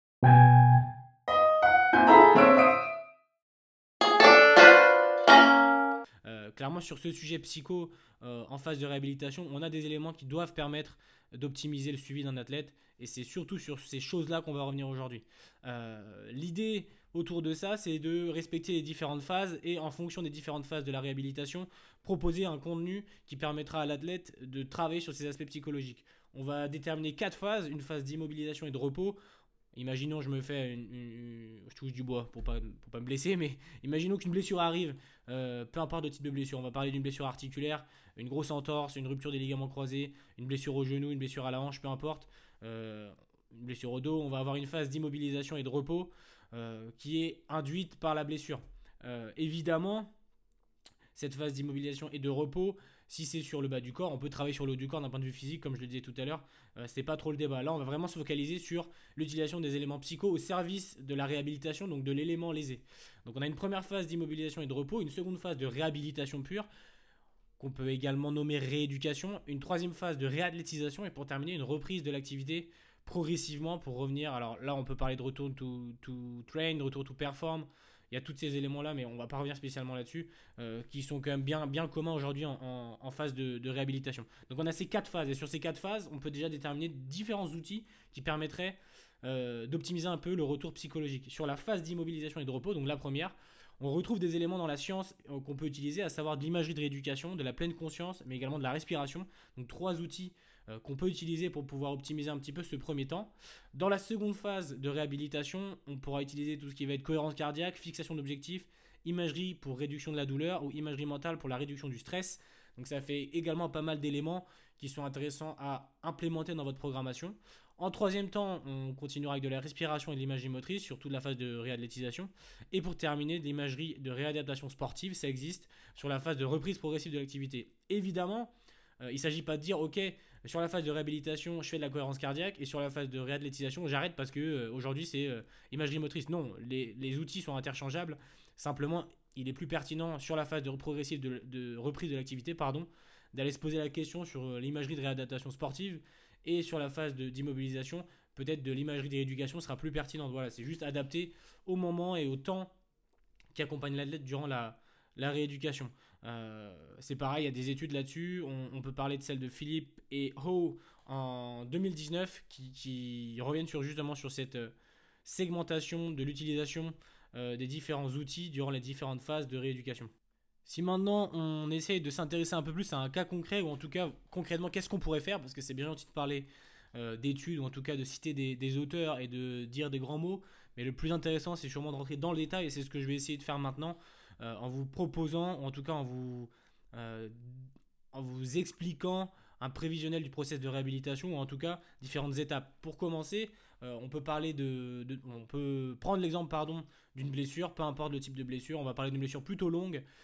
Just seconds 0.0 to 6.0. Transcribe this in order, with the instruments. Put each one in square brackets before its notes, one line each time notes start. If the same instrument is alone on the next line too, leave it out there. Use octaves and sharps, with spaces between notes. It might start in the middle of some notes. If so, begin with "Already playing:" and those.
[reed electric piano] B2 G5 G#5 G#6
[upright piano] D#5
F#5
A#2 C4 E4 G#5 G6
E4 G#4 A4 E5 A#5 B5
D3 C4 C#5 E5 E6 D7
E5 D#6 D7
[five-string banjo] G#4
D4 A4
D4 F4 F#4 B4 C5
A#3 C#4 A#5